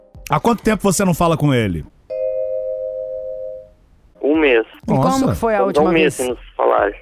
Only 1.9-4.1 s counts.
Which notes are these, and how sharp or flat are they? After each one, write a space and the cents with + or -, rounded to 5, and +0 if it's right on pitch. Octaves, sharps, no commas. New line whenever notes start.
C5 -5 D#5 +0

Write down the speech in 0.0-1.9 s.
Há quanto tempo você não fala com ele?